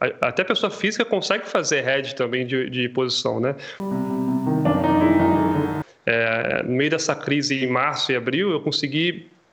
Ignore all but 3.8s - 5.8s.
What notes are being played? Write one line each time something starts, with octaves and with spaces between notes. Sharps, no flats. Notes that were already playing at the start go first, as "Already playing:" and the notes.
Already playing: G3
C3
C3
C3
D#3
F#2 D4
F#2 D#4
G#3 E4
F#2 D#4
D3
D3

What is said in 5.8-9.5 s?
É, no meio dessa crise em março e abril, eu consegui